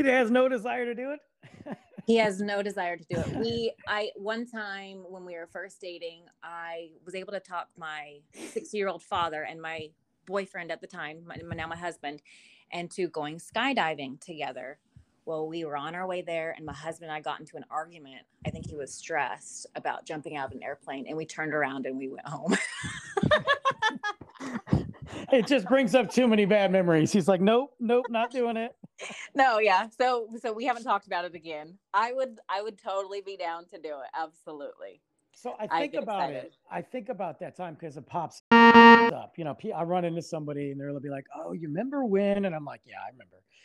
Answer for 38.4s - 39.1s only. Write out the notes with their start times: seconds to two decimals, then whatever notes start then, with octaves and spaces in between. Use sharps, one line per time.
38.52 A#3
38.75 A#3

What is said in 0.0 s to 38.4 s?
has no desire to do it. he has no desire to do it. We, I, one time when we were first dating, I was able to talk my six-year-old father and my boyfriend at the time, my, now my husband, into going skydiving together. Well, we were on our way there, and my husband and I got into an argument. I think he was stressed about jumping out of an airplane, and we turned around and we went home. it just brings up too many bad memories. He's like, nope, nope, not doing it. No, yeah. So so we haven't talked about it again. I would I would totally be down to do it. Absolutely. So I think I about excited. it. I think about that time because it pops